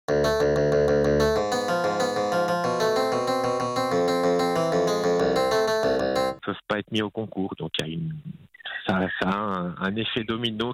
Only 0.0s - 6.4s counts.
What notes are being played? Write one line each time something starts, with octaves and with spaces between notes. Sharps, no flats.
D2
A3
D2
D2
D2
D2
D2
A3
G#2
B3
F3
G#2
B3
G#2
F3
F3
B2
A3
C4
B2
C4
B2
B2
C4
F2
C4
F2
C4
E3
F2
G#3
F2
C2
C4
A3
A3
C2
C2
C4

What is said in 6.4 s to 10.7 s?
peuvent pas être mis au concours. Donc il y a une ça, ça a un, un effet domino